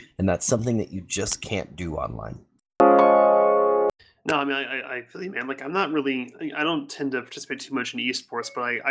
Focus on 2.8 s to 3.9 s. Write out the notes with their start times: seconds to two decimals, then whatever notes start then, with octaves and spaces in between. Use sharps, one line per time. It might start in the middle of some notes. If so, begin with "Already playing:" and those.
Already playing: F3 G#3 C#4
2.99 C#6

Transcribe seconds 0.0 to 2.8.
and that's something that you just can't do online